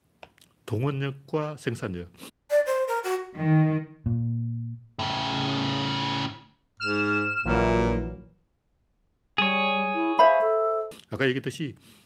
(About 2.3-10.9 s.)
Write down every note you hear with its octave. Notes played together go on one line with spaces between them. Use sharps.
D5
C5
A#4
F#4
D#3
A#2
A2 C#3
G#2 F6 E7
A#1 A#2 E3 F#3
G3 G#4 C#5
E4
C5 E5 F5 B5
A4